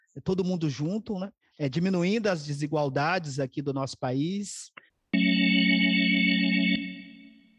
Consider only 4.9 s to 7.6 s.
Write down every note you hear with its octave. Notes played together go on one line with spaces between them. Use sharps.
F#3 A3 C#4